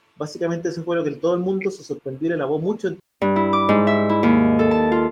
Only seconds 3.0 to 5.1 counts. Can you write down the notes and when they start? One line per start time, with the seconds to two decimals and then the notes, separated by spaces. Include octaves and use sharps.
3.22 G2
3.36 E4
3.53 D6
3.69 G#2
3.87 E5
4.09 E4
4.23 D#2
4.59 A4
4.71 A5
4.92 F4